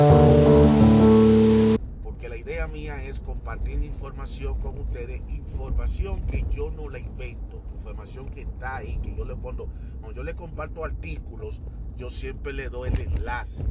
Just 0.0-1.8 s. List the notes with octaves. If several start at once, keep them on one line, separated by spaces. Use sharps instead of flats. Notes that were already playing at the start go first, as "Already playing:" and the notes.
Already playing: D3
D#2
D3
D2
A3
A2
A3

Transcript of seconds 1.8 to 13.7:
porque la idea mía es compartir información con ustedes, información que yo no la invento, información que está ahí, que yo le pongo, cuando yo le comparto artículos, yo siempre le doy el enlace.